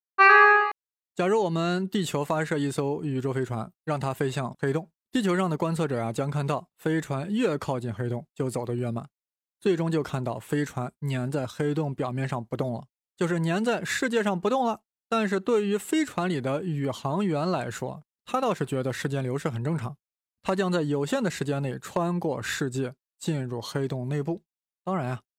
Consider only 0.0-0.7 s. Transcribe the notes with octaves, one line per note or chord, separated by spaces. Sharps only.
G4
G#4